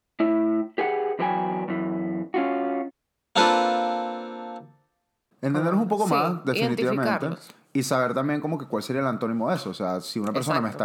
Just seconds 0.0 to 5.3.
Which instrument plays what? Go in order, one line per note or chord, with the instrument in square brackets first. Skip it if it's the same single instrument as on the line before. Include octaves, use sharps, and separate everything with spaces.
[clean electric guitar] A2 E4
G4 G#4 B4 F#5
E2 F#3 B4 G5 G#5
F#2 E3
C#4 F4 F#4
[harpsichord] A#3 C4 D4 F4 A4 B4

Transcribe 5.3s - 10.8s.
Entendernos un poco Sí, más, definitivamente. identificarlos. Y saber también como que cuál sería el antónimo de eso. O sea, si una persona me Exacto.